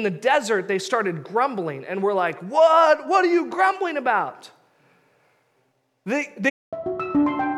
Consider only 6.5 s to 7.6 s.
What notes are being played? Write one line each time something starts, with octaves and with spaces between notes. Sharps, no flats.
E5
F#4
E6
D4
C6
G5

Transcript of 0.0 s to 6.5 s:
the desert they started grumbling, and we're like, What? What are you grumbling about? The, the